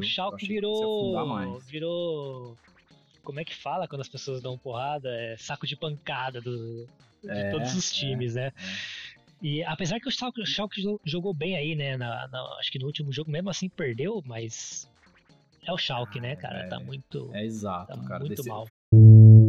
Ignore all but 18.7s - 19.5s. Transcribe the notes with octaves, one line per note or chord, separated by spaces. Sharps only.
A2